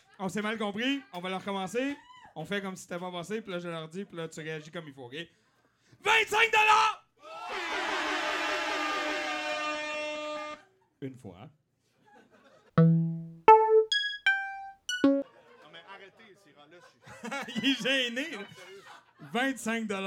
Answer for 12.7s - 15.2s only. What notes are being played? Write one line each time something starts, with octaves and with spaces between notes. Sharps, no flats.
E3
A4
G#6
G5
F#6
C#4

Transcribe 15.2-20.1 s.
Ces rangs-là, il est gêné. là. 25